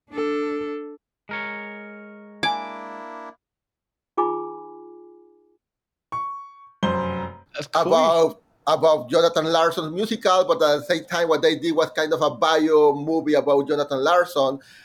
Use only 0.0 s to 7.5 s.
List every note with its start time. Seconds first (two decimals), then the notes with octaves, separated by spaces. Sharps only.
0.10 D4 A4
1.29 G#3 A#4 C#5
2.43 A#3 D4 E4 G#5 D6 G#6
4.17 D#4 F4 G#4 G#5 B5 D6
6.12 C#6
6.83 F1 F#2 C5 C6 G7